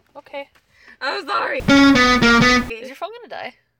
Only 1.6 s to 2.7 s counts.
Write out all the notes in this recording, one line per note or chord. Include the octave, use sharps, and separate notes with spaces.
C#4
B3
A#3
B3